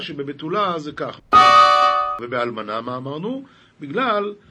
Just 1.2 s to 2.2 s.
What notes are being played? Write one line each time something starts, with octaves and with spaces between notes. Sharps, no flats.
F#4 D5 D#6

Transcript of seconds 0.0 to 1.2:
שבבתולה זה כך,